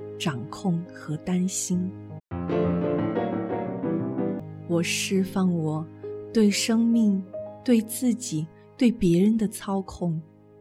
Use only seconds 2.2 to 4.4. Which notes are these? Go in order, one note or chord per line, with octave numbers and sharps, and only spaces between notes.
F2
D3 F3 A3 D4
F2
D3 F3 A3 D4
A2
F#3 A#3 D4 F#4
A2
F#3 A#3 D4 F#4
C3
E3 G3 B3 D4
C3
E3 G3 B3 D4